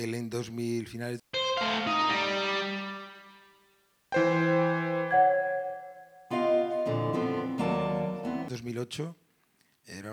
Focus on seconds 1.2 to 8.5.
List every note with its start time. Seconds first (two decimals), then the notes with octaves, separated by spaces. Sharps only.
1.34 C5
1.57 A3 F5
1.87 D#4
2.09 G3
4.12 E3 C5 G5
5.11 C#5 F#5 G#6
6.30 B3 F4 G4 D#5 F5
6.86 F2 A#2 D3 E3
7.13 F3 B3 C4 A4
7.58 D#2 F#3 A#3 D5 A5
8.23 E3 B3 C4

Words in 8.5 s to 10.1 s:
de 2008 era